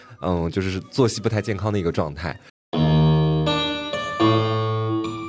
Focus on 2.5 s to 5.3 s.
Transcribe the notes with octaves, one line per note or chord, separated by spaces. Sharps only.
D#2
D4
D5
A2
D6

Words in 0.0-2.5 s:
嗯，就是作息不太健康的一个状态。